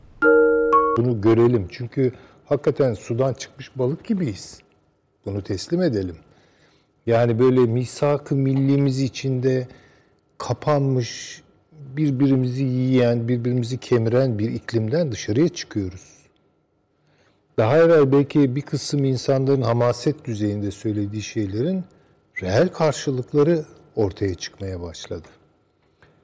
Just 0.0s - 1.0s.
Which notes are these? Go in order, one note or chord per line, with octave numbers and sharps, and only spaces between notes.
D#4 A#4 C#5 F6
C#6